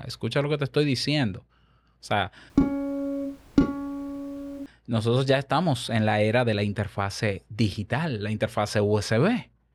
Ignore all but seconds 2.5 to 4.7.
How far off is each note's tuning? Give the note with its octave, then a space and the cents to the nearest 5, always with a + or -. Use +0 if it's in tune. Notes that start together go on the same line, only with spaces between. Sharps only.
C#4 +10
C#4 +20